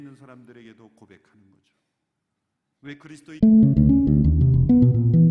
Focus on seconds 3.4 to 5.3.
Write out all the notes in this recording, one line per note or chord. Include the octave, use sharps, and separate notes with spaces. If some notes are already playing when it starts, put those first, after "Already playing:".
A3
C#3
D2
C#4
D2
D#2
C3
E1
B3
B2
A#2
E3